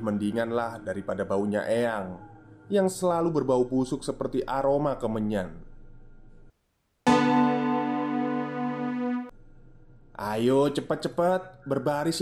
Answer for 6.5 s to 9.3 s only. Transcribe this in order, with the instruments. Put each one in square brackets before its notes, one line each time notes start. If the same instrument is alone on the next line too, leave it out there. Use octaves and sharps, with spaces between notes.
[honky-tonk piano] D3 A5 [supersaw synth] B3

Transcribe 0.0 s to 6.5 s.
mendinganlah daripada baunya Eyang Yang selalu berbau busuk seperti aroma kemenyan.